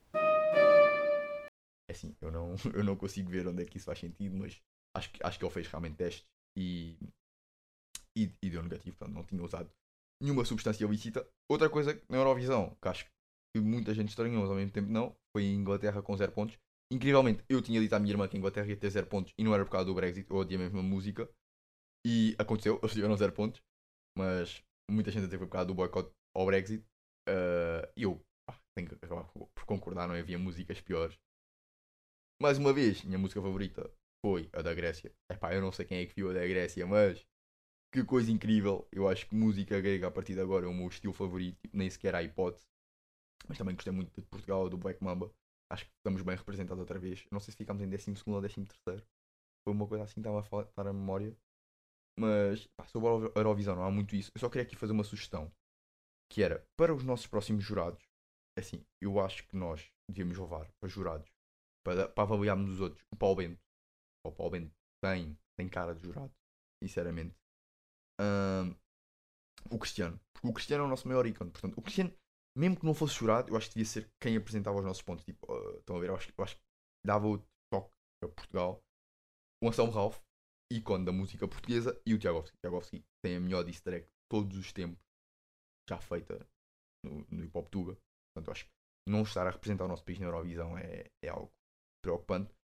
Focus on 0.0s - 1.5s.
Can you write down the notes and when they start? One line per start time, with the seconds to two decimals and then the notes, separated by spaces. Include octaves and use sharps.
0.14 D#5
0.53 D5